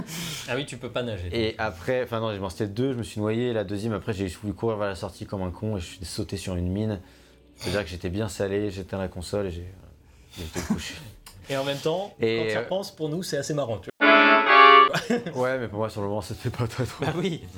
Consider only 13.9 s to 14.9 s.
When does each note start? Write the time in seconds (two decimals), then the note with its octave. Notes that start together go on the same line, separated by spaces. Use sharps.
14.01 G#3 A3 C#4 D4 E4
14.46 C#3 F4 G4 G#4 C#5 D5